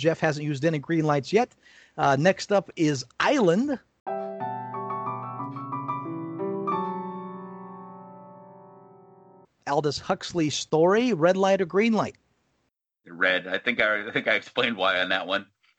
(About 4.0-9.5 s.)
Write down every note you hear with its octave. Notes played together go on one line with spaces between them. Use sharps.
G3 E5 G5
B2 F#5 A5
G3 A5 C#6
A5 C#6
B2 B5 D6
C#6 E6
C#3 B5 D6
C#6 E6
C#3 B5 D6
B5 D6
E3
G3
D6
F#3 A5 C#6